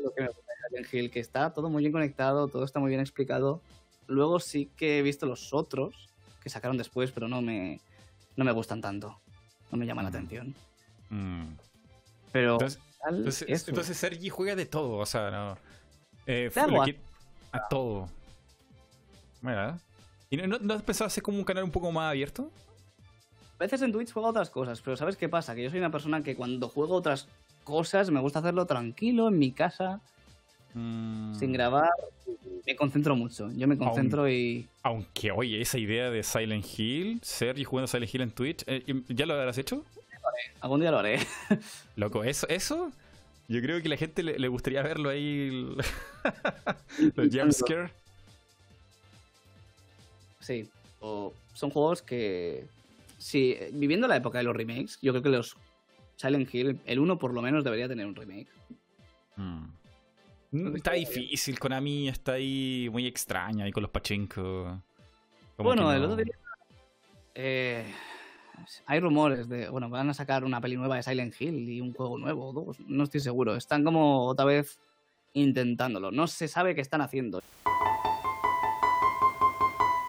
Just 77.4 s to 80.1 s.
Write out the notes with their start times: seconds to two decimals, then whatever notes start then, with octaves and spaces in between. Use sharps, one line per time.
77.66 B5
77.81 B5
77.86 A5
78.05 A5
78.24 C6
78.44 B5
78.63 A5
78.83 B5
79.02 C6
79.22 C6
79.41 C6
79.61 C6
79.80 B5